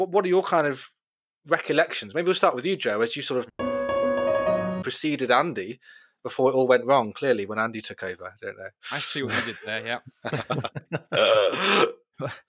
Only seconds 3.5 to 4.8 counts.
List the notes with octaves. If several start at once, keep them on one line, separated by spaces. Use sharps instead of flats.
B3 C#5
C#5
B3
C#5
D#5
C#5
F#3 D#5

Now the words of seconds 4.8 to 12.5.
preceded Andy before it all went wrong. Clearly, when Andy took over, I don't know. I see what you did there. Yeah.